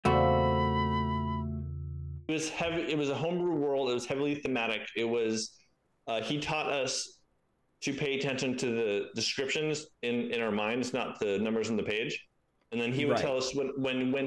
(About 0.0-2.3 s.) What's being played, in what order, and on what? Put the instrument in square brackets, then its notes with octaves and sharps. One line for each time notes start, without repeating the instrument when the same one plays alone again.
[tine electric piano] E2 C#3 E6 [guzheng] A#2 C4 [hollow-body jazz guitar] A3 F#4 [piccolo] B5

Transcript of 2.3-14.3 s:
was heavy. It was a homebrew world. It was heavily thematic. It was. Uh, he taught us to pay attention to the descriptions in in our minds, not the numbers on the page. And then he would right. tell us when when when